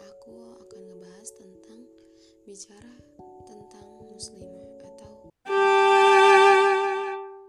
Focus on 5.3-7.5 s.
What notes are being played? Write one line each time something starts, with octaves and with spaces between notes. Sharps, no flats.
G4 G5 A5